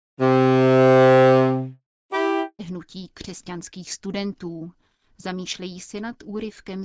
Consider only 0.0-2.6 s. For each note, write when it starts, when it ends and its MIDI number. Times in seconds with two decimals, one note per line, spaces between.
0.20 1.68 48
2.12 2.42 64
2.12 2.42 67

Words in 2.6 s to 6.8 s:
hnutí křesťanských studentů. Zamýšlejí se nad úryvkem